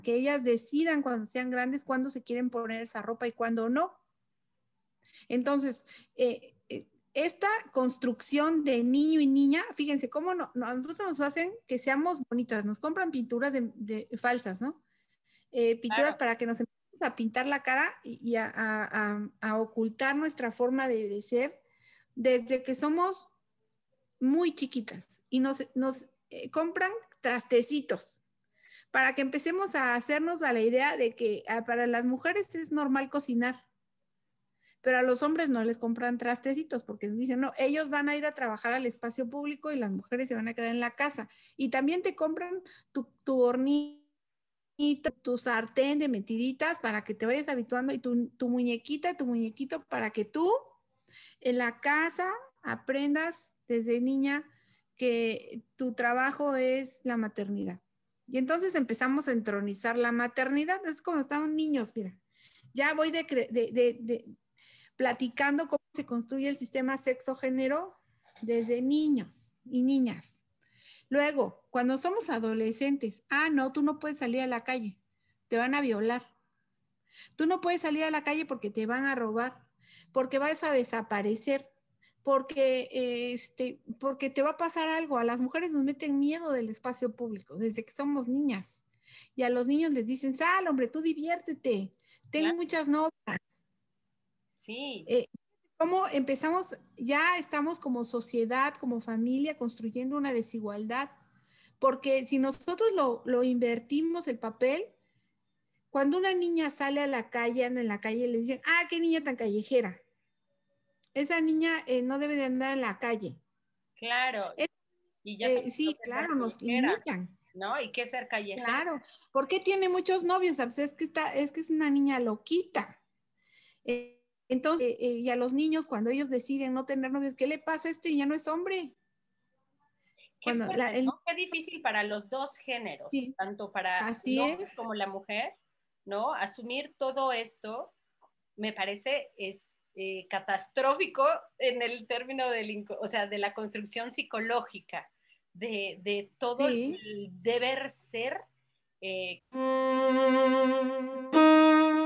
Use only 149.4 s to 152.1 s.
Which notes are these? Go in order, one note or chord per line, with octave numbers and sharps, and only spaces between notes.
C4
D#4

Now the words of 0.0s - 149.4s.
que ellas decidan cuando sean grandes cuándo se quieren poner esa ropa y cuándo no. Entonces, eh, eh, esta construcción de niño y niña, fíjense cómo no, nosotros nos hacen que seamos bonitas, nos compran pinturas de, falsas, ¿no? Eh, pinturas para que nos empecemos a pintar la cara y, a, ocultar nuestra forma de, ser desde que somos muy chiquitas y nos, nos compran trastecitos para que empecemos a hacernos a la idea de que ah, para las mujeres es normal cocinar, pero a los hombres no les compran trastecitos porque dicen, no, ellos van a ir a trabajar al espacio público y las mujeres se van a quedar en la casa. Y también te compran tu, tu tu sartén de mentiritas para que te vayas habituando y tu, muñequita, tu muñequito para que tú en la casa aprendas desde niña que tu trabajo es la maternidad. Y entonces empezamos a entronizar la maternidad. Es como estaban niños, mira. Ya voy de, platicando cómo se construye el sistema sexo-género desde niños y niñas. Luego, cuando somos adolescentes, ah, no, tú no puedes salir a la calle, te van a violar. Tú no puedes salir a la calle porque te van a robar, porque vas a desaparecer, porque, este, porque te va a pasar algo. A las mujeres nos meten miedo del espacio público desde que somos niñas. Y a los niños les dicen, sal, hombre, tú diviértete, tengo muchas novias. Sí. Eh, ¿Cómo empezamos? Ya estamos como sociedad, como familia, construyendo una desigualdad. Porque si nosotros lo, lo invertimos el papel, cuando una niña sale a la calle, anda en la calle, le dicen, ah, qué niña tan callejera esa niña eh, no debe de andar en la calle. Claro. y ya eh, sí, claro, nos limitan. ¿No? ¿Y qué ser callejera? Claro. ¿Por qué tiene muchos novios? Pues es que está, es que es una niña loquita. Eh, entonces, y a los niños, cuando ellos deciden no tener novios, ¿qué le pasa a este? Ya no es hombre. Qué, qué difícil para los dos géneros, tanto para Así es. como la mujer, ¿no? Asumir todo esto me parece es, eh, catastrófico en el término del, o sea, de la construcción psicológica, de, todo el deber ser eh,